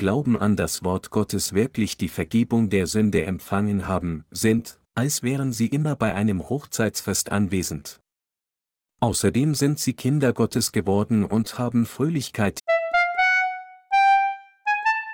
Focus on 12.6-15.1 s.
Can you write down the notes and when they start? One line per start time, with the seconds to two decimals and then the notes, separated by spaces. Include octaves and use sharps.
12.69 E5
12.94 F5
13.18 F#5
13.93 G5
14.67 G#5
14.85 A5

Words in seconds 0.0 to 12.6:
Glauben an das Wort Gottes wirklich die Vergebung der Sünde empfangen haben, sind, als wären sie immer bei einem Hochzeitsfest anwesend. Außerdem sind sie Kinder Gottes geworden und haben Fröhlichkeit